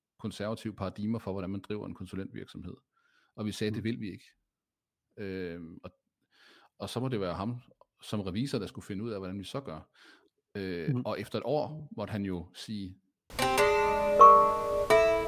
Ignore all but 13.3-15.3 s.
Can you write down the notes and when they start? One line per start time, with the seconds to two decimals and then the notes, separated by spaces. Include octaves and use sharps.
13.39 C4 G4
13.58 G#3 D4
14.19 A#4 C#6
14.90 E4 A4 E5